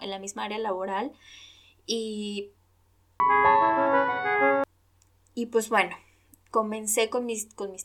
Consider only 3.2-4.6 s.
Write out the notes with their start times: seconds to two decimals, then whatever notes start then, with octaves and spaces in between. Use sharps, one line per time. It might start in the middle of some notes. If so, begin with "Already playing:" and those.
Already playing: B5 C#6
3.29 G#4
3.44 C#5 A5
3.61 E4
3.77 C#4
3.92 B4
4.08 F#5
4.24 G#4
4.41 C#4